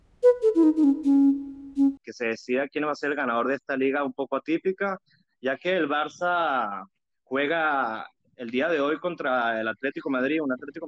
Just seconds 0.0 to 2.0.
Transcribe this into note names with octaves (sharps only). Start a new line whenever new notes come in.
B4
A4
E4
D#4
D#4
C#4
C#4
C#4